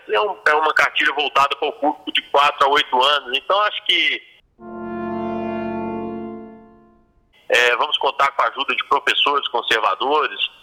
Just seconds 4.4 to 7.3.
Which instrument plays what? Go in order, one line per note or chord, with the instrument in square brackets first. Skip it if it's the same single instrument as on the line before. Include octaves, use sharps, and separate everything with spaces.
[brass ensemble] F#1 A3 F4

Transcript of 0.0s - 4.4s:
É, um, é uma cartilha voltada para o público de 4 a 8 anos, então acho que